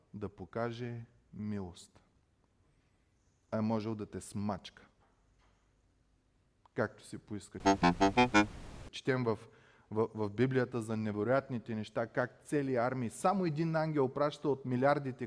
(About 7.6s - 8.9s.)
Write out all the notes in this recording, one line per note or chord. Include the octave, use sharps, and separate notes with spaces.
G2
F2
G2
B2
G#2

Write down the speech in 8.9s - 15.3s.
Четем в, в, в Библията за невероятните неща, как цели армии, само един ангел праща от милиардите,